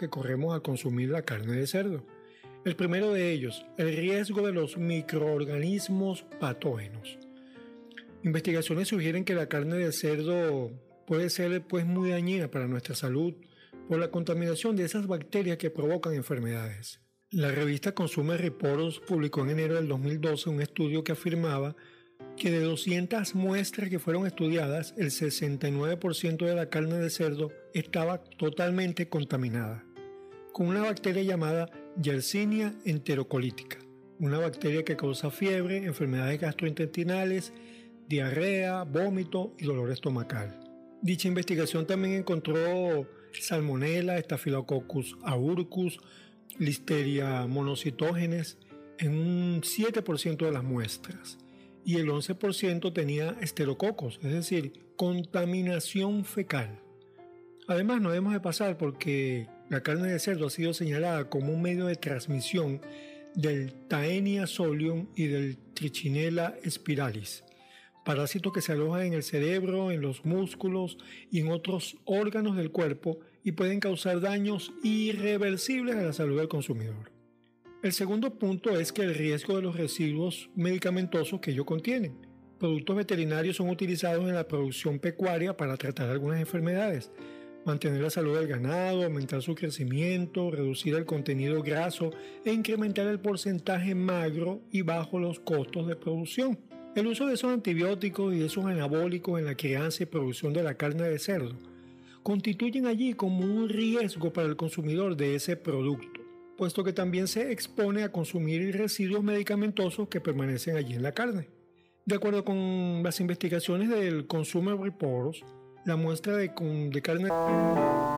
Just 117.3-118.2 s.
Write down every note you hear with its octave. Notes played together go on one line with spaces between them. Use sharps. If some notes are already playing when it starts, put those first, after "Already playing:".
Already playing: E3
F3 A3 C4 E4
B2 D3 B3 E4 G#4